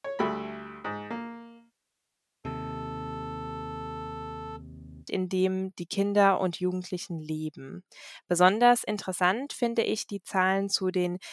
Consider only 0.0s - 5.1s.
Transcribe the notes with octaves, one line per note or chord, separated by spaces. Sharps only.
C#5
D2 G3 A3 B5
G#2
A#3
D#2 C3 A4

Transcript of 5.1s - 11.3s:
in dem die Kinder und Jugendlichen leben. Besonders interessant finde ich die Zahlen zu den